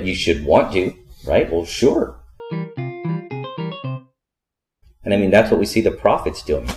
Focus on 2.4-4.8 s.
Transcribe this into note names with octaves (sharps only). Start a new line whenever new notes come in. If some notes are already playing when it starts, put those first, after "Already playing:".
Already playing: A#4
E3 G3
C3 F4
E3 G3
C3 G#4
C5
E3 G3 A#4
C#5
C3 C5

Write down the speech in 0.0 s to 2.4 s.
You should want to, right? Well, sure.